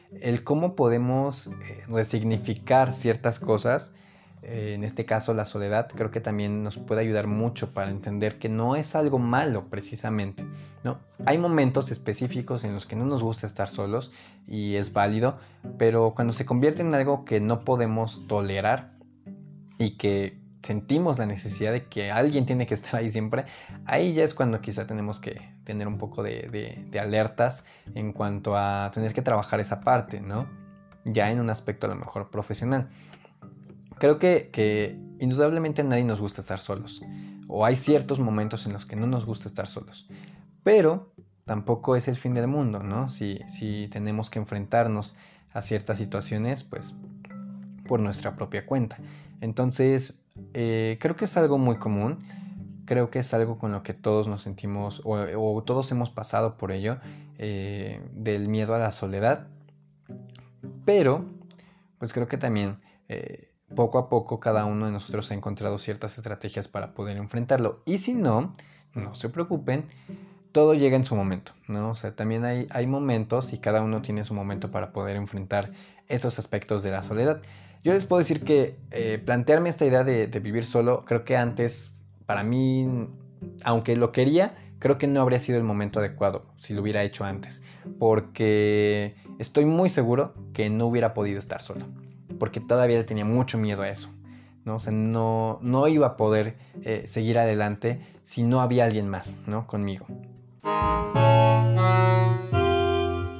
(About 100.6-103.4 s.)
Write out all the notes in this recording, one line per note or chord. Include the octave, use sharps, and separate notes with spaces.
D#3 G#3
A#1
A#2 A3 C#4
F#3
F2 F4 G4